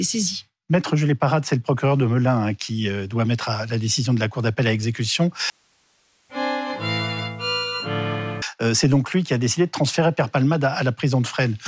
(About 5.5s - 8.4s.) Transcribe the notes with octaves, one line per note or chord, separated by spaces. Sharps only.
C4 D4 C5 G#5
A2 E3 F5
B4 D6 F6
A2 D3 F3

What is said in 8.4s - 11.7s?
Euh, c'est donc lui qui a décidé de transférer Père Palmade à la prison de Fresnes.